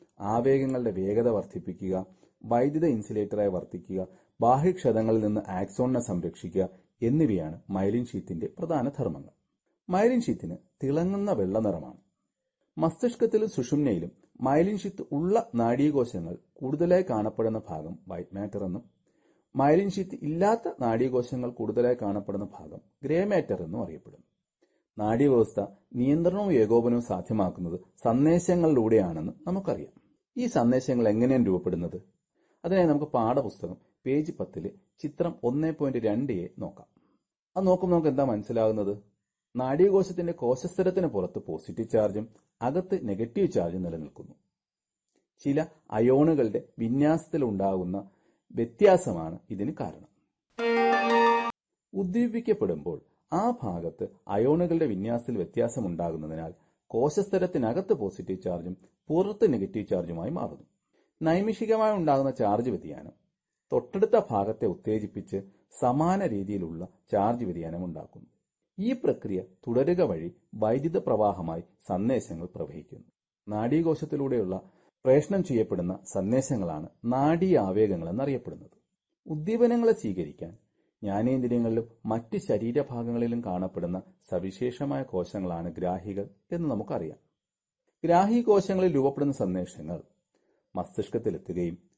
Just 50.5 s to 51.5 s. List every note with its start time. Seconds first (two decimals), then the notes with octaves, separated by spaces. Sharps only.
50.59 A#3 F5
50.76 G4
50.92 A#3 D5
51.10 A#5
51.26 D6